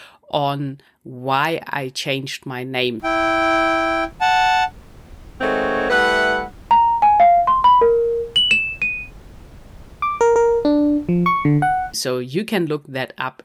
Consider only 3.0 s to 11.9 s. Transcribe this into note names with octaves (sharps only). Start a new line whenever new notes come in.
E4 G5
F#5 A5
D#3 G#3 A3 C4 F#4 C#5
G3 A3 E4 B4 F#5
A#5
G#5
F5
C6
B5
A#4
F#7
E7
D#7
D6
A#4
A#4
D4
F3
C#6
D3
F#5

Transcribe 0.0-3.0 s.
on why I changed my name.